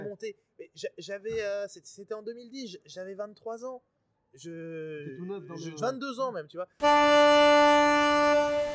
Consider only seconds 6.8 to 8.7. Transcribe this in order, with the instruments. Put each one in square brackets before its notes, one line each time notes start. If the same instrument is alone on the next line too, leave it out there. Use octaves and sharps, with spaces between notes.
[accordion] D4 D5